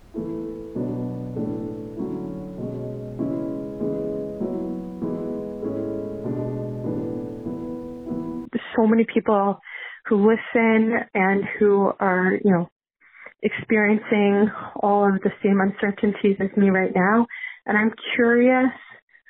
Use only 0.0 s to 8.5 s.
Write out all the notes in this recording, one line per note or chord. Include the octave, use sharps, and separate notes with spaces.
E3 A3 E4
B2 F#3 B3 D4
A2 E3 A3 D4
D3 F#3 C#4 E4
B2 G#3 C#4
C#3 E3 G#3 C#4 E4
C#3 E3 G#3
F#3 B3 E4
E3 G#3 B3 E4
A2 G#3 C#4 E4
B2 G#3 D4
A2 E3 B3 D4
E3 B3 E4
E3 B3 E4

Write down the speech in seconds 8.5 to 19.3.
so many people who listen and who are, you know, experiencing all of the same uncertainties as me right now. And I'm curious